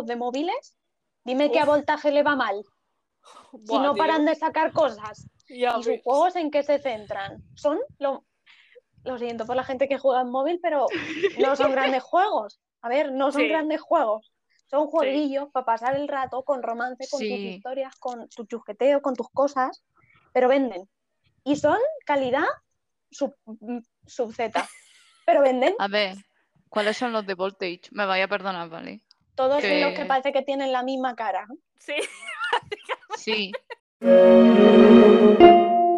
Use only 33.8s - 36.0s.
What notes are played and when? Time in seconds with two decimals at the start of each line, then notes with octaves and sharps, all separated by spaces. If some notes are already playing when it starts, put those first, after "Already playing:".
34.04 F#3 A#3 C#5 D#5
34.49 G#3
35.40 F4